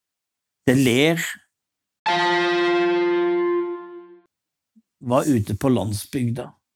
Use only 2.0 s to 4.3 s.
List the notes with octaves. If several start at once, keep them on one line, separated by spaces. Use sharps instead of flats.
F4 F5 A5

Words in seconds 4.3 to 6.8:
var ute på landsbygda,